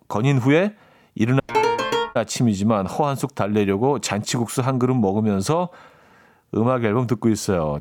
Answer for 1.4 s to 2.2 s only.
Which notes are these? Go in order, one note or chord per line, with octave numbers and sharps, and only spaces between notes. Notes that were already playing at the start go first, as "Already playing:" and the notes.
A#2
A4
A#4
A3 C5
A#4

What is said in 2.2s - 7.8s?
아침이지만 허한속 달래려고 잔치국수 한 그릇 먹으면서 음악 앨범 듣고 있어요.